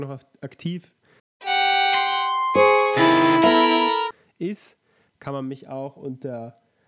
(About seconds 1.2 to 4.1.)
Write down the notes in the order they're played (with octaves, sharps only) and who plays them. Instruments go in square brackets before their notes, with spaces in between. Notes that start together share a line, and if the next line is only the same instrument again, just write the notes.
[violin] G4 F#5
[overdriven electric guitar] C6
[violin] G#4 [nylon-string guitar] C5 [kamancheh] C#6
[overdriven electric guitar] C3 D#3 [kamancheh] E4 [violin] A6
[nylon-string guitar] B3 E5 [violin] A4 B5 [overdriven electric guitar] A#4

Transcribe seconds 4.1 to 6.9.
ist, kann man mich auch unter